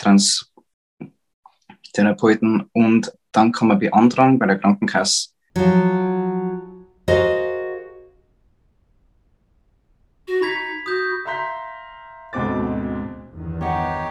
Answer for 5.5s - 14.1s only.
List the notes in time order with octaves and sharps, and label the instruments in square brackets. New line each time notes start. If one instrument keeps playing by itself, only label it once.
[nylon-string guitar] F3 F#3
F#4 G#4 A#4 C5 D#5 F5
[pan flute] F#4
[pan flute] D#4 [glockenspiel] B5 G#6 B6
[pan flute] F#4 [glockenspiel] D#6 G6
[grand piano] E5 F5 A#5 C6 G6 B6
D2 G#2 B2 C4 D6 A6
[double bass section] G1 E2 D#3
[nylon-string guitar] B3 F#5 [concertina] D#4 G4 C#5